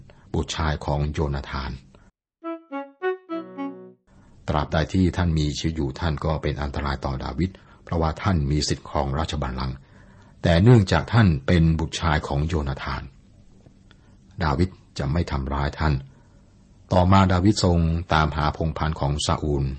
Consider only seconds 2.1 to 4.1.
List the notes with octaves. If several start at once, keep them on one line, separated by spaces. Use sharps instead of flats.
E4
C#4
F#4
B2 F#3 E4
C#4